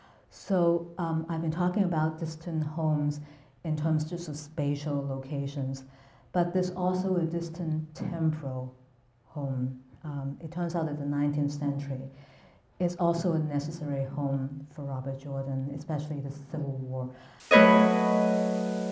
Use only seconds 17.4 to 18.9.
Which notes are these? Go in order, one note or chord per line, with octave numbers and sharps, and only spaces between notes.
F#3 A3 B4 C#5 D#5